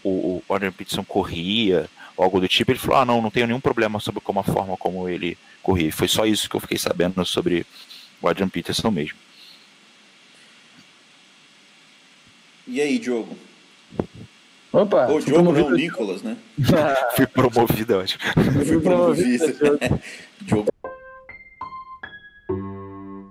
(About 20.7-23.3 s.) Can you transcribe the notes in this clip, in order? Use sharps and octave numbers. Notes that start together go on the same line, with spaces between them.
C5
C7
C6
G#6
G2